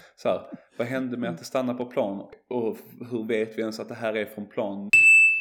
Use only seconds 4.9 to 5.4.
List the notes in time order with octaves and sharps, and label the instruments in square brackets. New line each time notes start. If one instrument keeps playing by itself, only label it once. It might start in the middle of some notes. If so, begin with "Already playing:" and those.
[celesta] E7